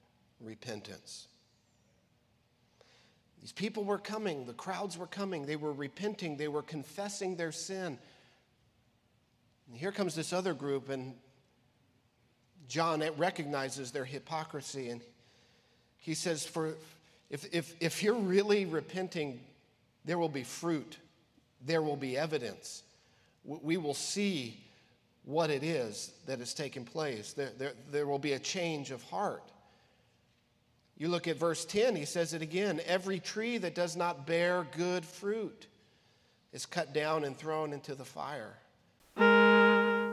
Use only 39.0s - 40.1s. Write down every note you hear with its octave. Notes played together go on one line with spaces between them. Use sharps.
G#3 A#4